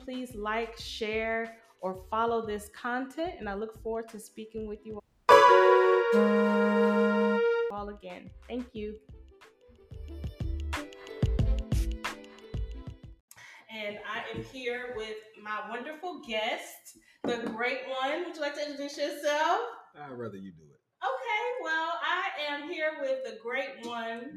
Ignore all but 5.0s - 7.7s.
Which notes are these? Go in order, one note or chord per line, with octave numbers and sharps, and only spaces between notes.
A4 B4 C#5 B5 D6
F#4 A#4
G#3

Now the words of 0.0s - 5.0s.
Please like, share, or follow this content, and I look forward to speaking with you